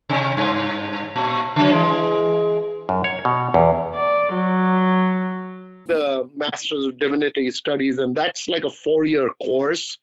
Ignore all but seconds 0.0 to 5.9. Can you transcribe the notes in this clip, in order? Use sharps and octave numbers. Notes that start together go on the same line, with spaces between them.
C3 C#4
G2
A#2
C#3 F#3
E3 G#3
F#2
C#5
B2
E2
D5
F#3